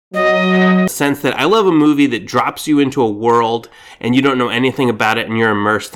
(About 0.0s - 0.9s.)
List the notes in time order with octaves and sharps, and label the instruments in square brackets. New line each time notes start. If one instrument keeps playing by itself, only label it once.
[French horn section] F#3 [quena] D#5